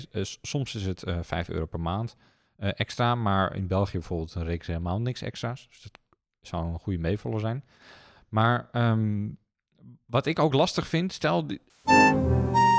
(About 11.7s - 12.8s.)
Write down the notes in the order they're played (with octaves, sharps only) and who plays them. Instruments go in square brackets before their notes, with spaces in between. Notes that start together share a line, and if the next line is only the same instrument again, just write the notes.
[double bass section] F#2 D#3 G#3 C4 [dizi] A5
[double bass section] E2 B2 G3
[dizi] A#5